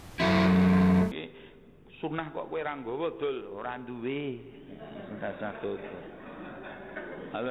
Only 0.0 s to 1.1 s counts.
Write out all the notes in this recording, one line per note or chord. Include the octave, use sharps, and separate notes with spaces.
F#2 F#3 A3 E4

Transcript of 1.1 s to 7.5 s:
iki sunah kok kowe ra nggawa dul, ora duwe. Satu. Halo